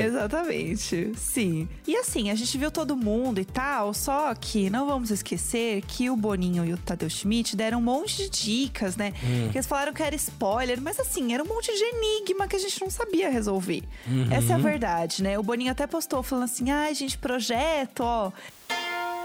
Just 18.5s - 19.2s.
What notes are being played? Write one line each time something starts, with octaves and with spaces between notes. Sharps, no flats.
F4 A#4 F5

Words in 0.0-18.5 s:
Exatamente, sim. E assim, a gente viu todo mundo e tal, só que não vamos esquecer que o Boninho e o Tadeu Schmidt deram um monte de dicas, né? Que eles falaram que era spoiler, mas assim, era um monte de enigma que a gente não sabia resolver. Essa é a verdade, né? O Boninho até postou falando assim: ai, gente, projeto, ó,